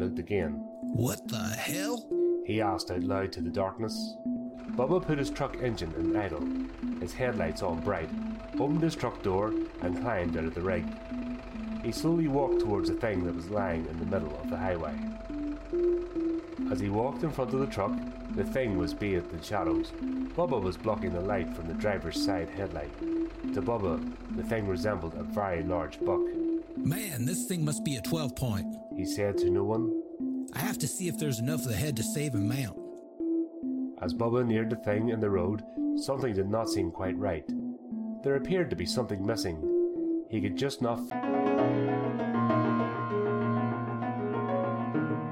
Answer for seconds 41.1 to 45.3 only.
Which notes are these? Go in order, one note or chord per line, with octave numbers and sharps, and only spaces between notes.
B3
G#3 C#4
B3
G#3 C#4
B2 D#4
G#3
B3
A#3
A#3
A#2
A#2 D#4
A#2
A#3
A#2
G#3
A#2
A#2
B3
A#2
A#2
B3
G#3
A#2 A#4
B3 C#5
A#2
B3
D#3
D#3